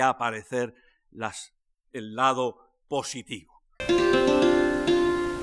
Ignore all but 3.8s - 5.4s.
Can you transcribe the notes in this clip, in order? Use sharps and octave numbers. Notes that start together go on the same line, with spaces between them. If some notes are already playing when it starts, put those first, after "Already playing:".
Already playing: C5 D5
F4
G4
C4
D4
F4
F4